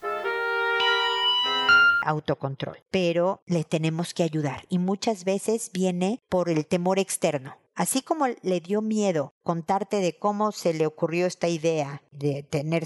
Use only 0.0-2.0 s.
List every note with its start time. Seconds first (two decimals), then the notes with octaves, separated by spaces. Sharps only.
0.03 G#3 F4 A4
0.24 G4 A#4
0.80 B5
1.43 E2 C4
1.69 F6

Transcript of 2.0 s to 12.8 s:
autocontrol, pero le tenemos que ayudar y muchas veces viene por el temor externo. Así como le dio miedo contarte de cómo se le ocurrió esta idea de tener